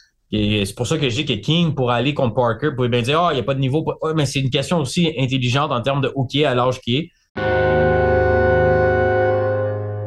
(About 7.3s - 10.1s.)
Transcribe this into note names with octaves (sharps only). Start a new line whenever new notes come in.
D#2 G#2 C3 F#4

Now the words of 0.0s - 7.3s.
C'est pour ça que dis que King, pour aller contre Parker, pouvait bien dire, ah, il n'y a pas de niveau. mais c'est une question aussi intelligente en termes de est à l'âge qui est,